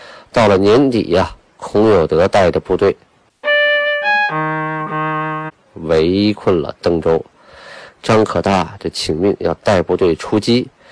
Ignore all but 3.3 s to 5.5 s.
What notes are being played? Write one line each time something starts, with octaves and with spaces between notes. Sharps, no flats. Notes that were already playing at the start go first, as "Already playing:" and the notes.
D5
G#5
D#3
D#3